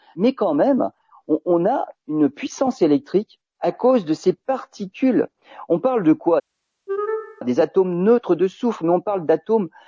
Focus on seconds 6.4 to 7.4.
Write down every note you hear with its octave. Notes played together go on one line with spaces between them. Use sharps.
G4
G#4
A4